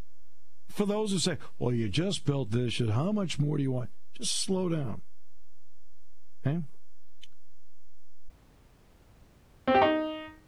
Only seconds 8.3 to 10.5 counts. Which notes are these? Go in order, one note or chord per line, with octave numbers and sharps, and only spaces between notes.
C4
G4
D#4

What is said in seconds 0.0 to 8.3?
for those who say, well, you just built this, how much more do you want? Just slow down. Okay?